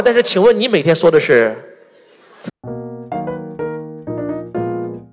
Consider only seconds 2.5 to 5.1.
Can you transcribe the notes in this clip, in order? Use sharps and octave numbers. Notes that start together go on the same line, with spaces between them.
B2 A#3
D#3 F#3 A#3 F5
B4
D#3 A#3 A#4
A#2 F3 A#3 D#4
D4
D#4
A#2 F3 G#3 B3 F4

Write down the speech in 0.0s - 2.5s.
但是，请问你每天说的是